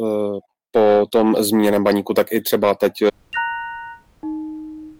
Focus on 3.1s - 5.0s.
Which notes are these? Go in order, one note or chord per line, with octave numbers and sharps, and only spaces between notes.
A#5 F#6 A#6 F7
D#4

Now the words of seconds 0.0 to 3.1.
po tom zmíněném baníku, tak i třeba teď